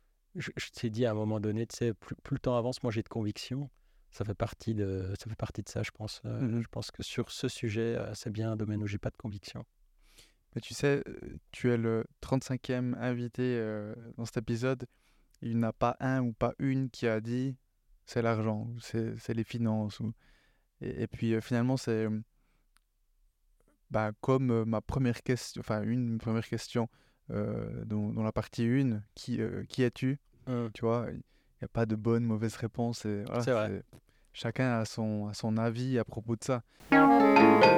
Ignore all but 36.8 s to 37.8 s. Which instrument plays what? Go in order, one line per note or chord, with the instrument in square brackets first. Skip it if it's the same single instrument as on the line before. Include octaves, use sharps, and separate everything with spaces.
[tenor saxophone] D#3 [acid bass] C#4
[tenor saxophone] A#3
[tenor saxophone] G#3 [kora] A4
[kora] A2 F4 [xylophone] A5
[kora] D#3 G3 [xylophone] C5 A5